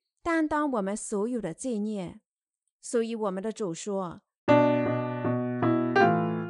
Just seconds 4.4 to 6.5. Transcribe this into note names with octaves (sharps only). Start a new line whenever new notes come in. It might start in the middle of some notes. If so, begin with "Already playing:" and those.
B2 D4
B2
B2
B2 E4
G4
A2 E3 F4